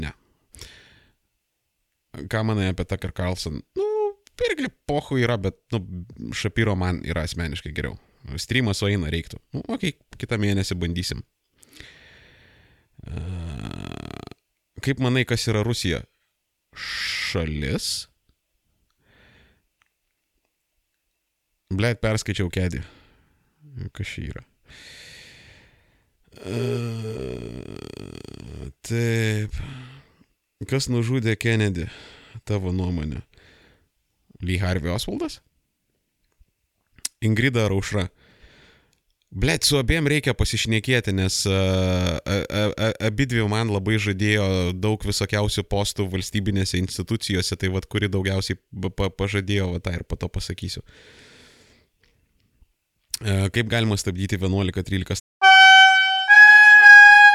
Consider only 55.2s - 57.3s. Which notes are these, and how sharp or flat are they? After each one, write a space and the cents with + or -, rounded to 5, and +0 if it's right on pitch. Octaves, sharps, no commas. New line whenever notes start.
G5 -45
G#5 +20
G#5 -10